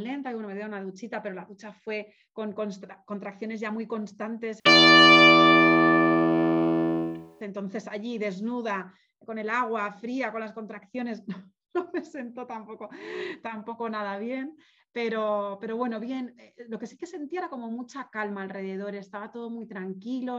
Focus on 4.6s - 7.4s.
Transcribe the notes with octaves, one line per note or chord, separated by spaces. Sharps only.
E2 D5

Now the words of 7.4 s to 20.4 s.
entonces allí desnuda, con el agua fría, con las contracciones, no me sentó tampoco, tampoco nada bien, pero, pero bueno, bien, eh, lo que sí que sentía era como mucha calma alrededor, estaba todo muy tranquilo,